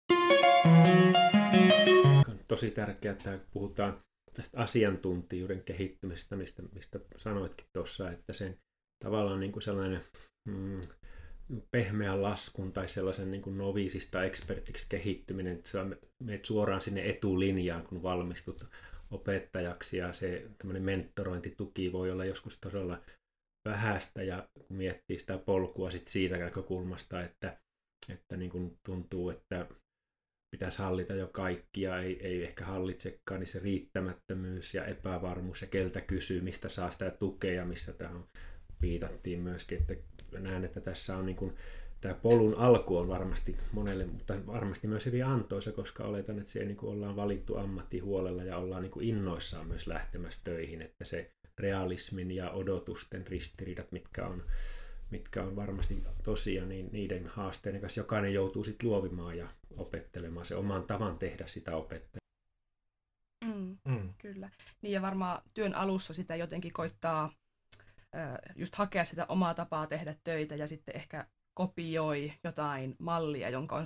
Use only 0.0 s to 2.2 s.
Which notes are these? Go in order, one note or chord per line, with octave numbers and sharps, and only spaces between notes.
F4
C#5
F5
E3
F#3
F5
G#3
F#3
D#5
F#4
C#3